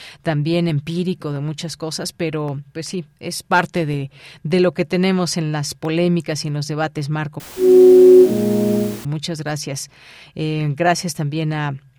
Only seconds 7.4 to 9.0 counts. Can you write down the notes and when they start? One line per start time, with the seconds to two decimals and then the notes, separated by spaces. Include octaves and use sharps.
7.58 F#3 C4 D#4 F#4
8.24 A#2 G#3 D#4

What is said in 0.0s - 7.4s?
también empírico de muchas cosas, pero pues sí, es parte de, de lo que tenemos en las polémicas y en los debates, Marco.